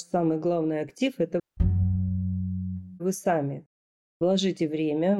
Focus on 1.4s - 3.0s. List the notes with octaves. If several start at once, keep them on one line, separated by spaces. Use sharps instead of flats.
F#2 F#3